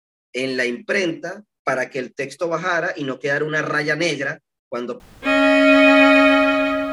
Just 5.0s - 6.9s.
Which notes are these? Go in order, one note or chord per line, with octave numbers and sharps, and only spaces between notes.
C#4 D#5